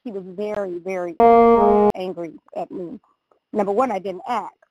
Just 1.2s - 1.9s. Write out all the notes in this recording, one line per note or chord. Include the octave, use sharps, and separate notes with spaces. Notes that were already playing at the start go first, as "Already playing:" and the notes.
Already playing: A#3
G#3